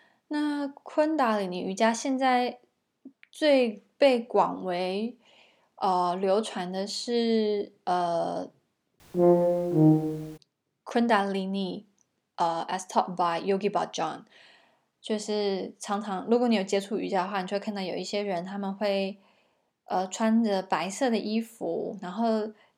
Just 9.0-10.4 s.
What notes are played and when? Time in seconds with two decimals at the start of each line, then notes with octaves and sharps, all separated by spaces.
9.16 F3
9.73 D#3